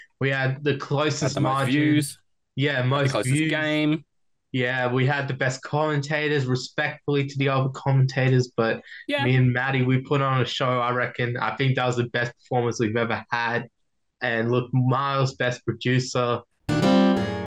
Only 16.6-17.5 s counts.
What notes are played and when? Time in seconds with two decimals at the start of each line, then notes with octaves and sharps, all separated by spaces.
16.69 A#2 D#3 A3 D4 F#4
16.82 G3 C4 F4
17.16 F#2 A2 C#4 G#4 A#4